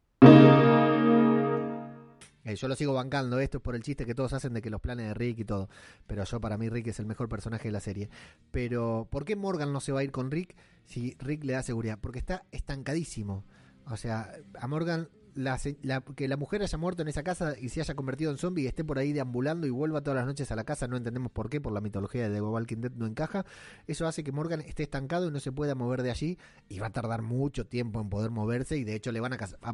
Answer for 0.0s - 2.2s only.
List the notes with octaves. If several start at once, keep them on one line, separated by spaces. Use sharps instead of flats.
C#3 A#3 D#4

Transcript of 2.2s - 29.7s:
Eh, yo lo sigo bancando, esto es por el chiste que todos hacen de que los planes de Rick y todo. Pero yo, para mí, Rick es el mejor personaje de la serie. Pero, ¿por qué Morgan no se va a ir con Rick si Rick le da seguridad? Porque está estancadísimo. O sea, a Morgan que la mujer haya muerto en esa casa y se haya convertido en zombie y esté por ahí deambulando y vuelva todas las noches a la casa, no entendemos por qué, por la mitología de The Walking Dead no encaja, eso hace que Morgan esté estancado y no se pueda mover de allí y va a tardar mucho tiempo en poder moverse y de hecho le van a